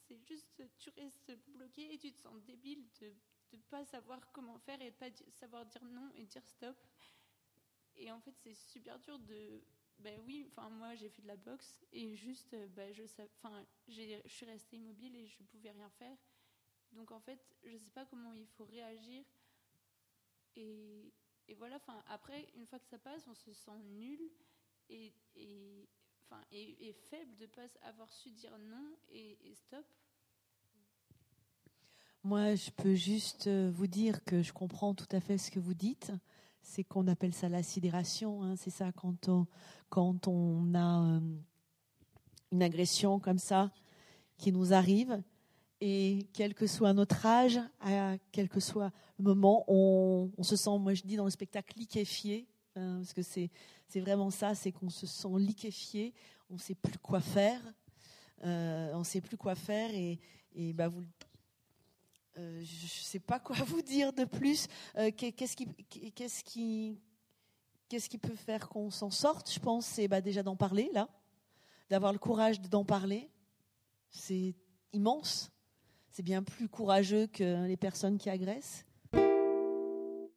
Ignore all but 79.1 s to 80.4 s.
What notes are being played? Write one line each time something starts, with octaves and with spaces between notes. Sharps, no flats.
A#3 E4 G4